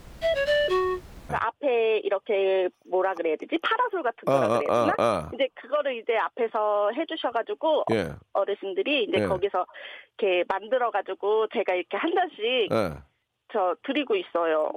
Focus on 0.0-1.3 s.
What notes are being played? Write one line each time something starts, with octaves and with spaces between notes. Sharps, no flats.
E5
C#5
D5
F#4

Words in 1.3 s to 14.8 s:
그 앞에 이렇게 뭐라 그래야 되지? 파라솔 같은 아, 거라 아, 그래야 되나? 아, 아. 이제 그거를 이제 앞에서 해주셔가지고 예. 어르신들이 이제 예. 거기서 이렇게 만들어가지고 제가 이렇게 한 잔씩 예. 저 드리고 있어요.